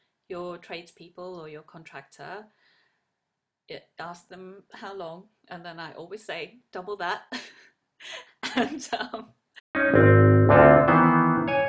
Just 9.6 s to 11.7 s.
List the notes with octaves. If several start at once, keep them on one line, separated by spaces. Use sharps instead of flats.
C#4 D#4
G#1 C4
D2 D3 C4 F4 A4
D#3 E3 B3 C5
C#5 G#5